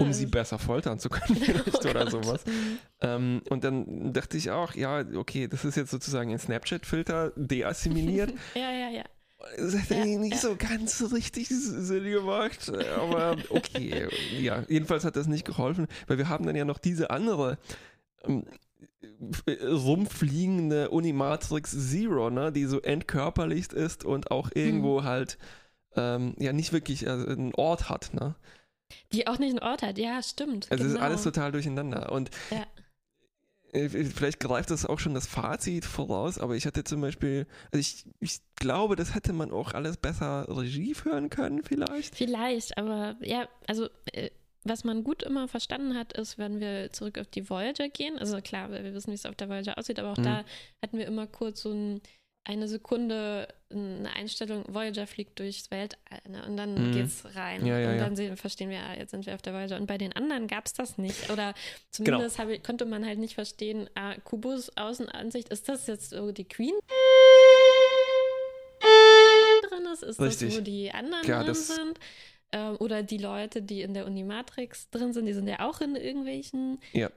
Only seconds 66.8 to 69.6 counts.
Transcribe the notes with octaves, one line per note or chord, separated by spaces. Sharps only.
C5
A4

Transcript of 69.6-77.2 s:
drin ist? Ist Richtig. das, wo die anderen Klar, drin sind? Ähm, oder die Leute, die in der Unimatrix drin sind, die sind ja auch in irgendwelchen Ja.